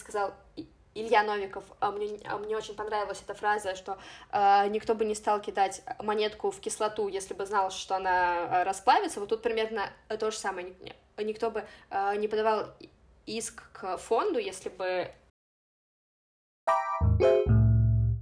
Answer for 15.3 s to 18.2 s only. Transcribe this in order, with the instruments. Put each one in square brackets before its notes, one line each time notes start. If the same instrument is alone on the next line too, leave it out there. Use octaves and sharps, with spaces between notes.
[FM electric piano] E5 G5 A#5 B5 D6
D#2 G#2
F#4 G#4 C5 E5
C2 A2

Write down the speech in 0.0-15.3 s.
сказал Илья Новиков, а мне, а мне очень понравилась эта фраза, что э, никто бы не стал кидать монетку в кислоту, если бы знал, что она э, расплавится. Вот тут примерно то же самое. Никто бы э, не подавал иск к фонду, если бы